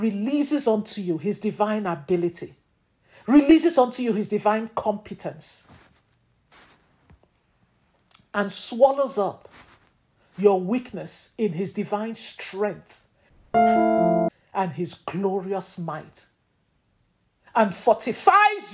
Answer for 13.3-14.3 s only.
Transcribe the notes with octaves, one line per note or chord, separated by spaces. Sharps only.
A3 F5
E4
F3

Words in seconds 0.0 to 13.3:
releases unto you his divine ability, releases unto you his divine competence, and swallows up your weakness in his divine strength